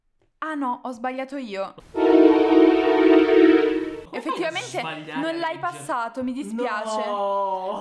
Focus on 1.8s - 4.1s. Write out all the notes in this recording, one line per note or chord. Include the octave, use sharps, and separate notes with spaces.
D#4 E4 F#4 A4 A#4